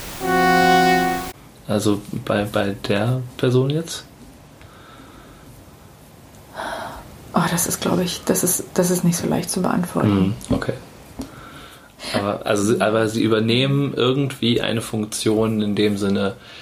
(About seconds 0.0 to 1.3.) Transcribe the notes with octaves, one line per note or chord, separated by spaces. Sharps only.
F3 C4 F4 F#4